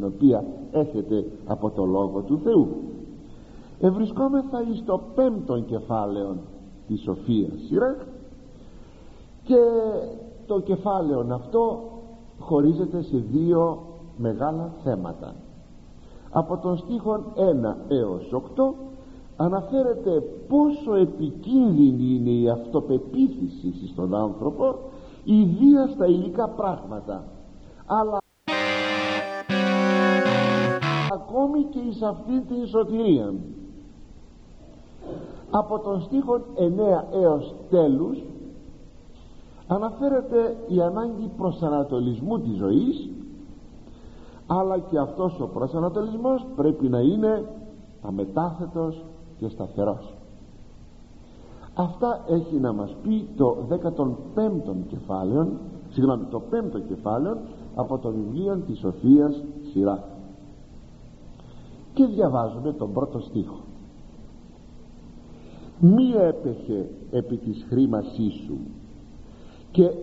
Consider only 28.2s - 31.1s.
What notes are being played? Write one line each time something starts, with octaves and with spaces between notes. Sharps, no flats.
G3 D#4 C5 D5 G5
G3 C4 F#4 C#5
B2 G#3
D2 E4 E5